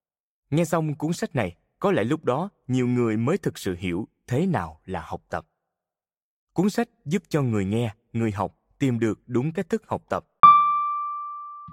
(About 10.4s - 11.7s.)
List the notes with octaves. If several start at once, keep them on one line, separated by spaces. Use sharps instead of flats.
D6